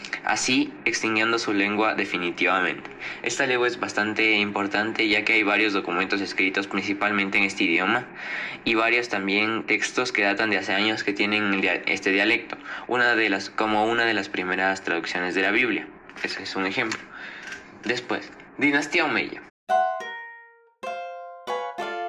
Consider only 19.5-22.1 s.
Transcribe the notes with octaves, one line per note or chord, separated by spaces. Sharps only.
E5 F#5 C6
A#4
C5 F5
B4 C#5 F5 G#5
F4 A4 D5 F5